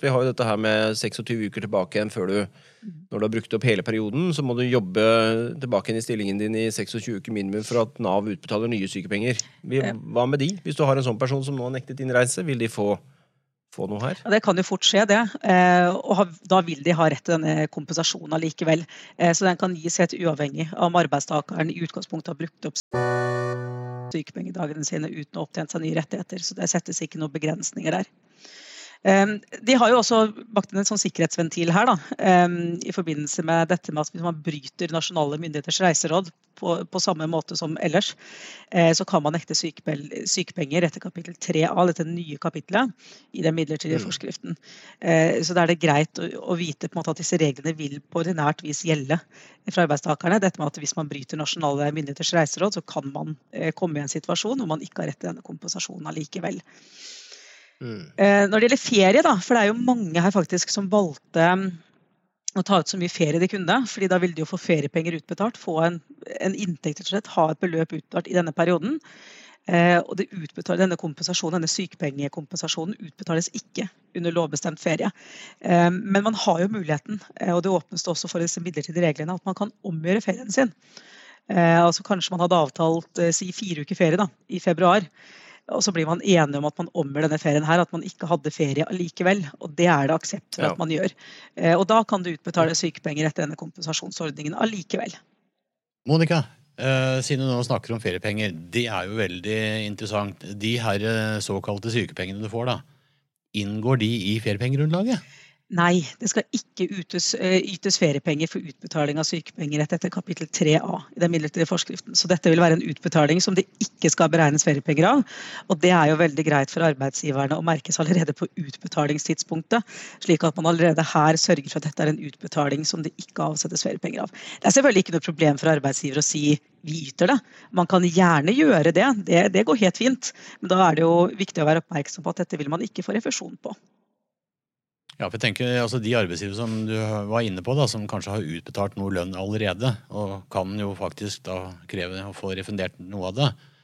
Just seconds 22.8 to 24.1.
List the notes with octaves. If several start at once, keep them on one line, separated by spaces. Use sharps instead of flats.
B2 F#4 B4 D5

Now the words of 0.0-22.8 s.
Vi har jo dette her med 26 uker tilbake igjen før du Når du har brukt opp hele perioden, så må du jobbe tilbake igjen i stillingen din i 26 uker minimum for at Nav utbetaler nye sykepenger. Hva med de? Hvis du har en sånn person som nå har nektet innreise, vil de få få noe her? Ja, det kan jo fort skje, det. Eh, og da vil de ha rett til denne kompensasjonen likevel. Eh, så den kan gis helt uavhengig av om arbeidstakeren i utgangspunktet har brukt opp